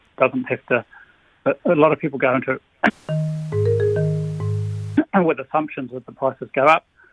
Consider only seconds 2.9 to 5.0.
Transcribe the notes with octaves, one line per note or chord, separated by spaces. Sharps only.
D#3
G#2 G#4
A#4
G#4
D#3
G#2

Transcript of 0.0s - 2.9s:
Doesn't have to. But a lot of people go into it